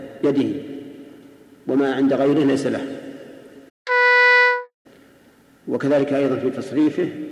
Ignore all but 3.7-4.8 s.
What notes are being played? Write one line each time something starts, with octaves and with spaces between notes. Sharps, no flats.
B4